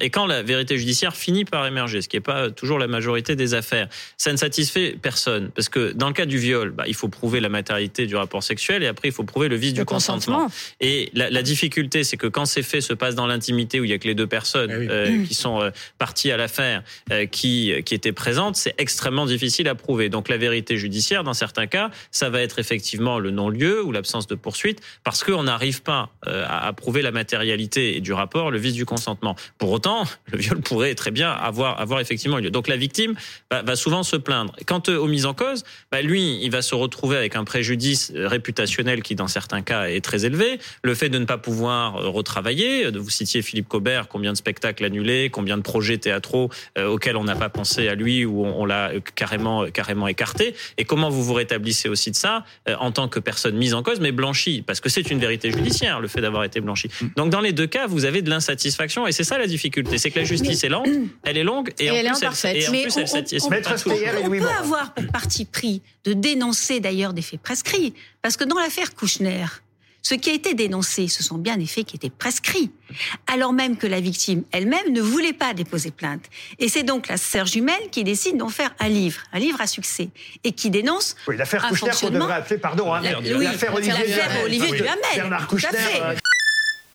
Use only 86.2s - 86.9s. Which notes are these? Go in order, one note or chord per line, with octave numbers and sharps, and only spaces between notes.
F#6
B6
A6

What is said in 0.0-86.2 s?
Et quand la vérité judiciaire finit par émerger, ce qui n'est pas toujours la majorité des affaires, ça ne satisfait personne. Parce que dans le cas du viol, bah, il faut prouver la matérialité du rapport sexuel et après il faut prouver le vice du consentement. Et la, la difficulté, c'est que quand ces faits se passent dans l'intimité où il y a que les deux personnes eh euh, qui sont euh, parties à l'affaire, euh, qui, qui étaient présentes, c'est extrêmement difficile à prouver. Donc la vérité judiciaire, dans certains cas, ça va être effectivement le non-lieu ou l'absence de poursuite parce qu'on n'arrive pas à, à prouver la matérialité et du rapport le vice du consentement. Pour autant, le viol pourrait très bien avoir, avoir effectivement lieu. Donc la victime va, souvent se plaindre. Quant aux mises en cause, bah, lui, il va se retrouver avec un préjudice réputationnel qui, dans certains cas, est très élevé. Le fait de ne pas pouvoir euh, retravailler, vous citiez Philippe Cobert, combien de spectacles annulés, combien de projets théâtraux euh, auxquels on n'a pas pensé à lui ou on, l'a carrément, carrément écarté. Et comment vous vous rétablissez aussi de ça euh, en tant que personne mise en cause, mais blanchie, parce que c'est une vérité judiciaire, le fait d'avoir été blanchi. Donc dans les deux cas, vous avez de l'insatisfaction et c'est ça la difficulté, c'est que la justice est lente, elle est longue et, en, elle plus, elle, et en plus elle satisfait On, peut avoir pour parti pris de dénoncer d'ailleurs des faits prescrits, parce que dans l'affaire Kouchner, ce qui a été dénoncé, ce sont bien des faits qui étaient prescrits, alors même que la victime elle-même ne voulait pas déposer plainte. Et c'est donc la sœur jumelle qui décide d'en faire un livre, un livre à succès, et qui dénonce oui, l'affaire Kouchner qu'on devrait appeler, pardon, hein, l'affaire Olivier, Olivier Duhamel. Bernard Kouchner,